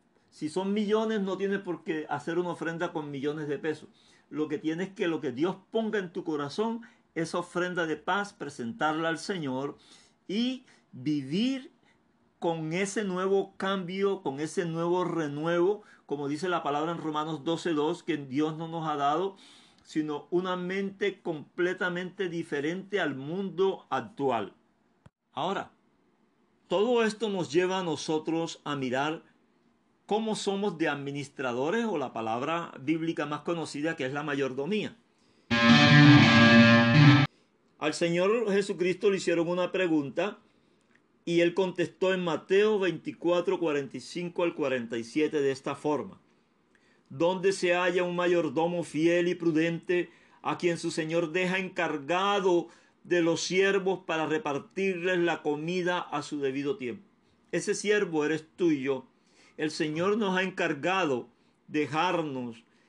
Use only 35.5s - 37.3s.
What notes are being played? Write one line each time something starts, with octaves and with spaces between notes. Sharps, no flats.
A#2
D3
D3
C3
A2
A#2
A#2
A#2
D3
C3